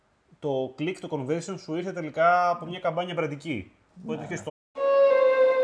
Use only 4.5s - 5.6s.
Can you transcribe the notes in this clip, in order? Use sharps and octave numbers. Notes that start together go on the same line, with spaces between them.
C#5
C5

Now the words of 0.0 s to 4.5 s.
το click, το conversion σου ήρθε τελικά από μια καμπάνια μπραντική. Που έτρεχε στο